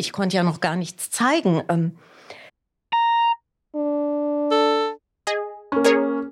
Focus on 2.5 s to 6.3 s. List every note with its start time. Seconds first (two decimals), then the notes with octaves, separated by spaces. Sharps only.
2.93 A#5
3.76 D4
4.51 A4
5.27 G#4 D#5
5.72 A#3 C#4
5.84 G#4 A#4 C#5